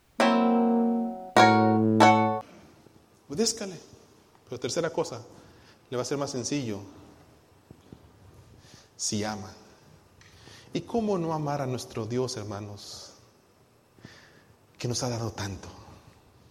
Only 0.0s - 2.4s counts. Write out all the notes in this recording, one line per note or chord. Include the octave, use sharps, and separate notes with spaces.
F#3 A#3 C4 E4
A2 F#4 A#4 C#5
A4 C#5 F#5